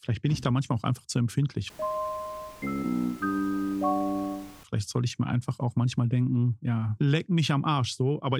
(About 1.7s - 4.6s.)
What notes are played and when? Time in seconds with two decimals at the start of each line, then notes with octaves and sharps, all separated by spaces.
1.79 D#5 C6
2.62 C#2 E6 C7
2.84 B1
3.22 G2 D#6 G6
3.81 D5 F#5 C#6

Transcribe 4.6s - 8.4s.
Vielleicht soll ich mir einfach auch manchmal denken, ja, leck mich am Arsch so, aber